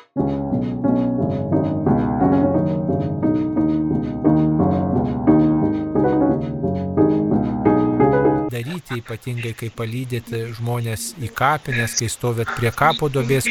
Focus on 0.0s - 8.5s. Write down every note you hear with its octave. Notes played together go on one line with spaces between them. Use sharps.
C#2 C#3 C#4
B1 B2
B1 B2 C#4
G#1 F#2 C#3
G#1 F#2 D#3 D#4
C#2 B2
F#1 F#2 C#3 C#4 F#4
C#4
C#4
F#1 F#2 D#3 D#4
G#1 F#2 C#3
B1 B2 D#4
D#2 D#3 D#4
C#2 B2
D#2 D#3 D#4
F#1 F#2 C#3
C#2 B2
D#2 D#3 D#4
G#1 G#2 D#3
C#2 C#3 D#4 G#4
F#4 B4
D#4
C#4 F#4
D#2 C#3 D#4
F#1 F#2 C#3
G#1 G#2 D#3 D#4 G#4
C#2 B2
B1 B2 D#4 G#4
C#2 C#3 G#4
B4
D#4 G#4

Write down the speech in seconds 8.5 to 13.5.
daryti, ypatingai kai palydėte žmonės į kapines, kai stovėt prie kapo dobės,